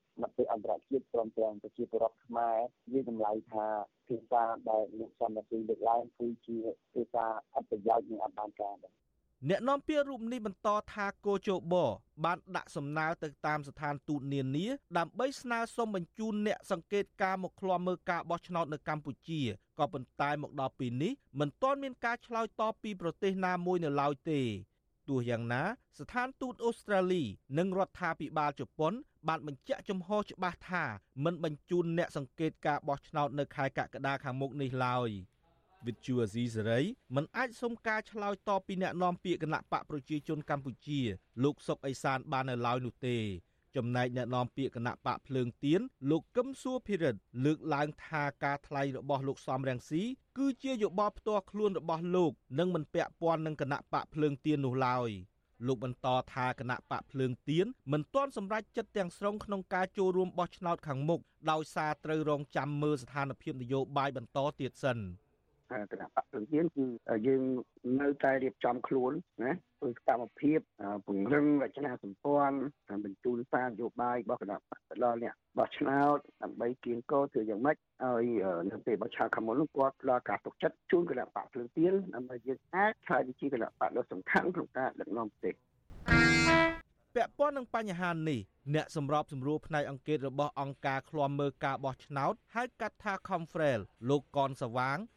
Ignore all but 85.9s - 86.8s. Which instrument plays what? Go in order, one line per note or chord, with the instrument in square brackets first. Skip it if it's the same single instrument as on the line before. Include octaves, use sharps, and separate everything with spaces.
[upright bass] E2 D3 [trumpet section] A#3
[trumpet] E4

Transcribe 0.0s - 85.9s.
មតិអន្តរជាតិព្រមទាំងប្រជាពលរដ្ឋខ្មែរវាតម្លៃថាភាសាដែលលោកសំរាស៊ីលើកឡើងគឺជាភាសាអត្តប្រយោជន៍និងអបានការដែរអ្នកនាំពាក្យរូបនេះបន្តថាគោជបបានដាក់សំណើទៅតាមស្ថានទូតនានាដើម្បីស្នើសុំបញ្ជូនអ្នកសង្កេតការមកឃ្លាំមើលការបោះឆ្នោតនៅកម្ពុជាក៏ប៉ុន្តែមកដល់ពេលនេះមិនទាន់មានការឆ្លើយតបពីប្រទេសណាមួយនៅឡើយទេទោះយ៉ាងណាស្ថានទូតអូស្ត្រាលីនិងរដ្ឋាភិបាលជប៉ុនបានបញ្ជាក់ចំហច្បាស់ថាមិនបញ្ជូនអ្នកសង្កេតការបោះឆ្នោតនៅខែកក្កដាខាងមុខនេះឡើយវិទ្យុអាស៊ីសេរីមិនអាចសុំការឆ្លើយតបពីអ្នកនាំពាក្យគណៈបកប្រជាជនកម្ពុជាលោកសុកអេសានបាននៅឡើយនោះទេចំណែកអ្នកនាំពាក្យគណៈបកភ្លើងទៀនលោកកឹមសួភិរិទ្ធលើកឡើងថាការថ្លែងរបស់លោកសំរងស៊ីគឺជាយោបល់ផ្ទាល់ខ្លួនរបស់លោកនិងមិនពាក់ព័ន្ធនឹងគណៈបកភ្លើងទៀននោះឡើយលោកបន្តថាគណៈបកភ្លើងទៀនមិនទាន់សម្រេចចិត្តទាំងស្រុងក្នុងការចូលរួមបោះឆ្នោតខាងមុខដោយសារត្រូវរងចាំមើលស្ថានភាពនយោបាយបន្តទៀតសិន។គណៈបកព្រឹងទៀនគឺយើងនៅតែរៀបចំខ្លួនណាធ្វើសកម្មភាពពង្រឹងរចនាសម្ព័ន្ធបញ្ជូនសារនយោបាយរបស់គណៈបកទៅដល់អ្នកបោះឆ្នោតដើម្បីគៀងគរធ្វើយ៉ាងម៉េចឲ្យនៅពេលបោះឆ្នោតខាងមុននោះគាត់ផ្ដល់ការទុកចិត្តជូនគណៈបកព្រឹងទៀនដើម្បីយើងអាចឆ្លើយជាគណៈបកដ៏សំខាន់ក្នុងការដឹកនាំប្រទេស